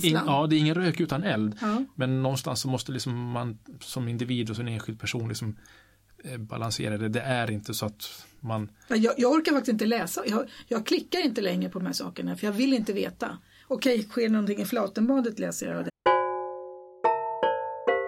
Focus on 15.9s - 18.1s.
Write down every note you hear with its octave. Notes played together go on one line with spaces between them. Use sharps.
F#4 C5 D5 G#5
A#4 E5 A5 A#5
A#4 C5 D5 A5
G4 A#4 C5 F5